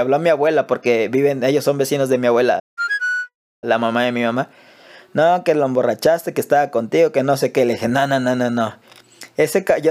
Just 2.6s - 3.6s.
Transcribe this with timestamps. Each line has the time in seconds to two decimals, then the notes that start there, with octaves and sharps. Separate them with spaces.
2.78 F6
2.89 G#6
3.00 F#6